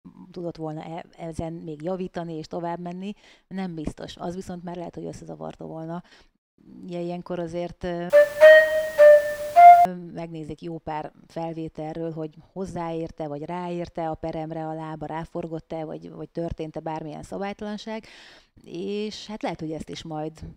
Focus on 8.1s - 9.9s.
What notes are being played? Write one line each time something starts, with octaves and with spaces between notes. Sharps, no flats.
D5
D#5
D5
F5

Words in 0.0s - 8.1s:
tudott volna e, ezen még javítani és tovább menni, nem biztos. Az viszont már lehet, hogy összezavarta volna ugye ilyenkor azért